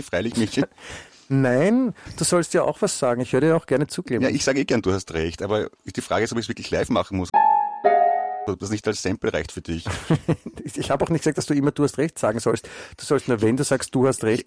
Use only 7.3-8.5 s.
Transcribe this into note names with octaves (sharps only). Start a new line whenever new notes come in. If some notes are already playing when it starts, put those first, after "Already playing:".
G#5 A5
G#4 D#5 F5 F#5